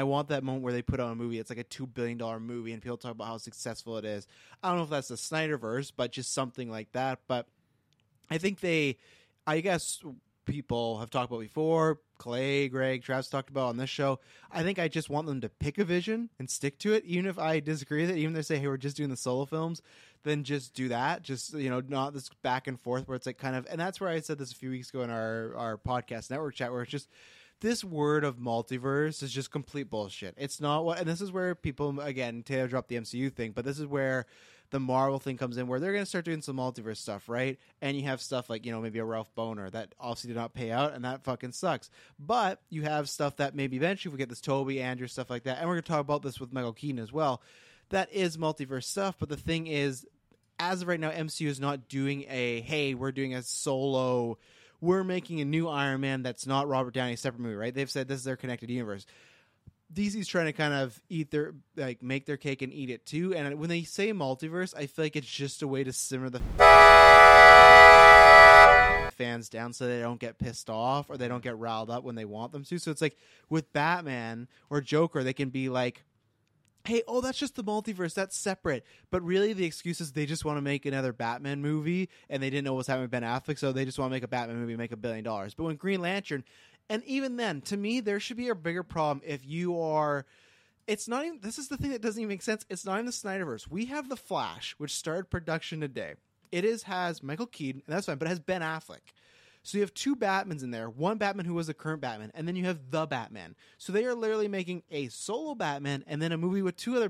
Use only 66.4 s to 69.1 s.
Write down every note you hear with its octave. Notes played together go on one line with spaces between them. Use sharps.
G#4 B4 D5 E5 F#5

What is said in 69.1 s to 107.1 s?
fans down so they don't get pissed off or they don't get riled up when they want them to. So it's like with Batman or Joker, they can be like hey, oh, that's just the multiverse. That's separate. But really, the excuse is they just want to make another Batman movie, and they didn't know what's happening with Ben Affleck, so they just want to make a Batman movie, and make a billion dollars. But when Green Lantern, and even then, to me, there should be a bigger problem if you are. It's not even. This is the thing that doesn't even make sense. It's not even the Snyderverse. We have the Flash, which started production today. It is has Michael Keaton, and that's fine, but it has Ben Affleck. So you have two Batmans in there, one Batman who was the current Batman, and then you have the Batman. So they are literally making a solo Batman and then a movie with two other